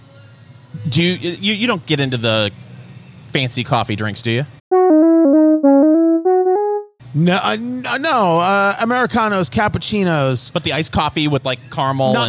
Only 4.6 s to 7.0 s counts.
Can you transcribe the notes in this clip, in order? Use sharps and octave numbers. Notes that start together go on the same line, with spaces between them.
F#4
D#4
E4
C#4
D#4
C#4
D#4
E4
F#4
F#4
G#4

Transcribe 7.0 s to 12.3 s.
No, uh, no, no uh, Americanos, cappuccinos, But the iced coffee with like caramel not